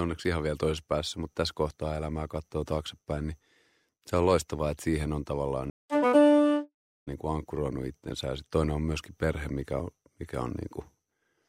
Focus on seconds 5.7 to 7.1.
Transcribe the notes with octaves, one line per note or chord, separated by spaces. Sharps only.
D4
B3
D4